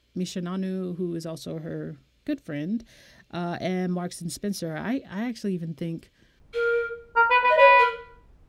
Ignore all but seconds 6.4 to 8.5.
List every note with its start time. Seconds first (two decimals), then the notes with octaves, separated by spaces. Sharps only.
6.54 A#4
7.16 A#4
7.31 B4
7.44 B4
7.50 D#5
7.57 B4 C#5
7.79 A#4